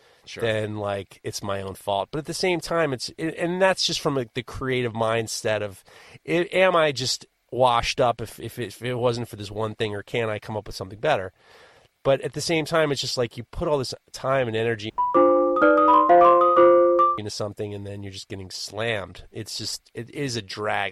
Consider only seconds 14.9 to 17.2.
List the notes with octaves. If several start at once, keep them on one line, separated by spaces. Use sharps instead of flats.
B5
D4 F4 C5 D6
D#6
D#4 B4 D5 F6
D#6
B5
C6
F4 C5 F5
D6
C6
D#6
F4 C5 D6
D6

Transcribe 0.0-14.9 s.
Sure. then like it's my own fault. But at the same time, it's it, and that's just from like, the creative mindset of, it, am I just washed up if if it, if it wasn't for this one thing, or can I come up with something better? But at the same time, it's just like you put all this time and energy